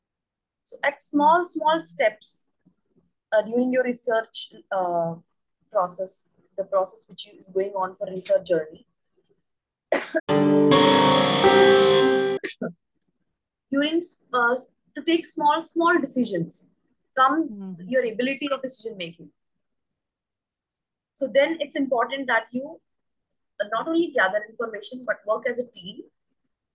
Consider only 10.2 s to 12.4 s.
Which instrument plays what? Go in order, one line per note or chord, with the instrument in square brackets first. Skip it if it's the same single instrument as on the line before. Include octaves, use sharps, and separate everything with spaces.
[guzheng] D3 G3 D#4
[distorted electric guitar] C4 A#4 [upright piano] C#5
[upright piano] G4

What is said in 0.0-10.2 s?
so at small small steps uh, during your research uh, process the process which is going on for research journey